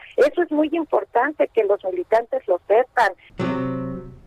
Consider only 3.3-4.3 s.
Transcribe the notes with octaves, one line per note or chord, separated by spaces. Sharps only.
C3 F#3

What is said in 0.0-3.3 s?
Eso es muy importante que los militantes lo sepan.